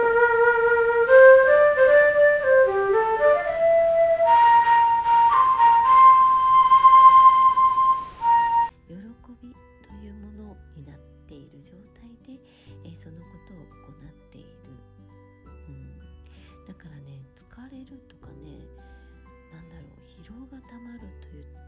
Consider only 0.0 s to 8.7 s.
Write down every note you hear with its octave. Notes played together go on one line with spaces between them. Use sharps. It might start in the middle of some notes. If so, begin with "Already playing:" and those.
Already playing: A#4
C5
D5
C5
D5
D5
D5
C5
G4
A4
D5
F5
E5
A#5
A#5
A#5
D6
C6
A#5
C6
A#5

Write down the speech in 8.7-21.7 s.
喜びというものになっている状態で、えー、そのことを行っている、うん、だからね疲れるとかねなんだろう疲労がたまるといっ